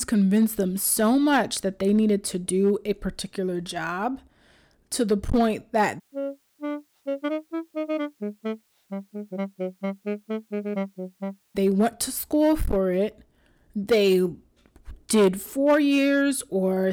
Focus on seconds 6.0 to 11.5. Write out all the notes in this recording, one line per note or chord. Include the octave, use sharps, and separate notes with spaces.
C#4
D4
C#4
D4
D#4
E4
D#4
D#4
D4
G#3
A3
G3
G#3
F#3
G3
F#3
G3
G#3
A3
G#3
G#3
G3
F#3
G3